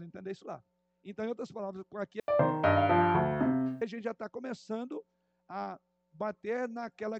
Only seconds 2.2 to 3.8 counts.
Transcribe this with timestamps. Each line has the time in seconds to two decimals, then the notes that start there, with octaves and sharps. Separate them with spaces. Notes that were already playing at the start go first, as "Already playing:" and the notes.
2.28 D5
2.39 D#3 C5
2.64 G2 D#5
2.77 F5
2.89 F3
3.14 D2
3.41 C3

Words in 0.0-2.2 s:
entender isso lá. Então, em outras palavras, aqui